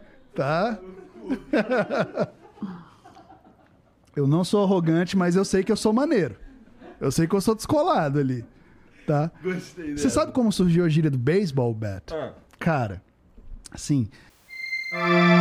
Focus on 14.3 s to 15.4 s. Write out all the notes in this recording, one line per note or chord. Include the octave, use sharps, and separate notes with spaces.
C7
F3 E5 D6 A6 D7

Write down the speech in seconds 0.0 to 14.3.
Tá? eu não sou arrogante, mas eu sei que eu sou maneiro. Eu sei que eu sou descolado ali. Tá? Gostei Você sabe como surgiu a gíria do baseball bat? Ah. Cara, assim,